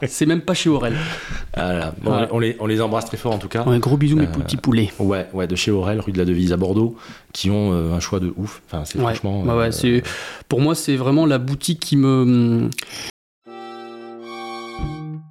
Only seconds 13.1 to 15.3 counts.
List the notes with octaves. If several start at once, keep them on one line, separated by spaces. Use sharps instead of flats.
A#2 G4 E6
G5 C#6 D6
D#3 D#4